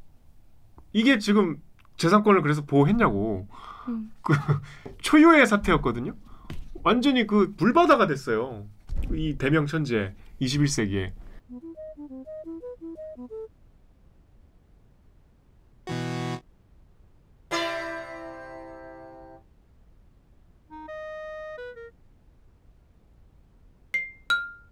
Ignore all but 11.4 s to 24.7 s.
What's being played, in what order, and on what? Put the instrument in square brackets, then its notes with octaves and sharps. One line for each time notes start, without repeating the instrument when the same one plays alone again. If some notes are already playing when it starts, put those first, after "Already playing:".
[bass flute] B3
E4
D#5
D4
C4
D#5
E4
B4
E4
D#5
B3
A4
[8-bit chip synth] B2 E3 F#4
[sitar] C3 E4 D5
[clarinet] D#4
D#5
B4
A#4
[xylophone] C7
F6